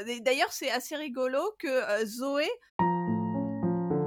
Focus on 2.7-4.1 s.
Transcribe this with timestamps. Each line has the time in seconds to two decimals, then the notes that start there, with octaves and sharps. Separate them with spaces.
2.79 F3 A#5
3.07 A2
3.34 C#4
3.63 F3
3.90 D3